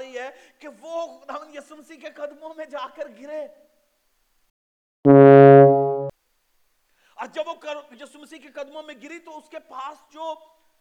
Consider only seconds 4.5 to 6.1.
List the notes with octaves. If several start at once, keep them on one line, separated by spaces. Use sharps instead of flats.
C#3